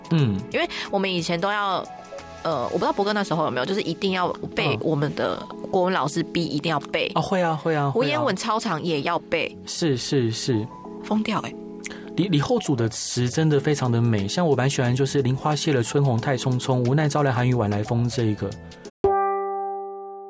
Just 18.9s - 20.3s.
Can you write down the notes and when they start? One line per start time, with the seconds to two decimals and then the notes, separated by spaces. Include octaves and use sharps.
19.04 G4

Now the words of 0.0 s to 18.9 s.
嗯，因为我们以前都要呃，我不知道博哥那时候有没有，就是一定要背我们的国文老师逼一定要背啊，会啊会啊，文言文超长也要背，是是是，疯掉哎！李李后主的词真的非常的美，像我蛮喜欢就是“林花谢了春红太匆匆，无奈朝来寒雨晚来风”这一个，